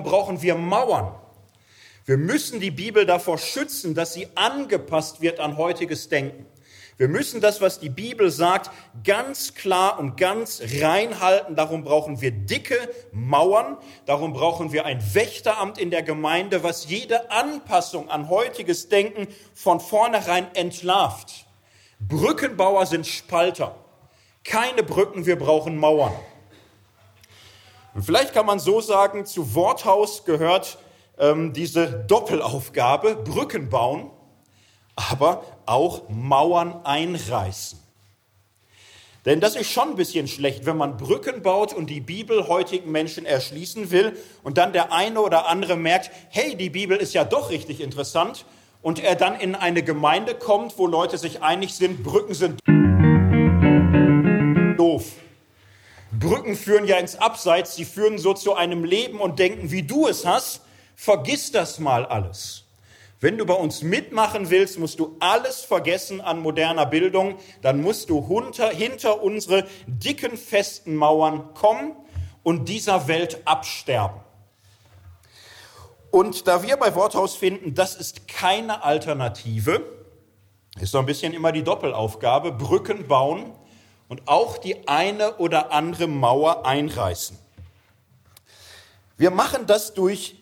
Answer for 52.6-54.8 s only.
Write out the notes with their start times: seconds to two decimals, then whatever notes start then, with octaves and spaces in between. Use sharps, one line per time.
52.68 D#3 G#3 D4 F4
52.84 F#2
53.00 D#3 A#3
53.15 F#2
53.31 D#3 A#3
53.47 F2
53.62 D3 F#3 B3 D4
53.78 F2
53.93 D3 F#3 B3 D4
54.08 D3
54.24 F3 G#3
54.40 D3
54.56 F3 G#3